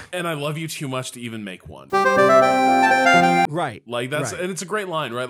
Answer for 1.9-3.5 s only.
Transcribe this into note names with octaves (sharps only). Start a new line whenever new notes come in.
G3 G4
C5
C3 D5
E5
C4 G5
F4
A5
C4 G5
F5
F3
G5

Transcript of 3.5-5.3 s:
Right, Like that's right. and it's a great line, right?